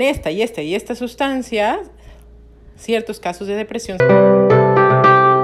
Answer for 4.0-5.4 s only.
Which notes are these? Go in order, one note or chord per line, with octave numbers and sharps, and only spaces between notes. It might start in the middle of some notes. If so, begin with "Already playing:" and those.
Already playing: C3 B4
G3
C3 A4
G4
C3
G4